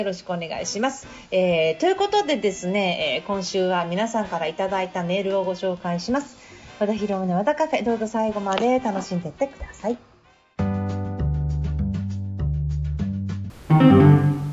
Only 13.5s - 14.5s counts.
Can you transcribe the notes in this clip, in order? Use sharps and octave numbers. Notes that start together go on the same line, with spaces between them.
D#3
C4
G2
D3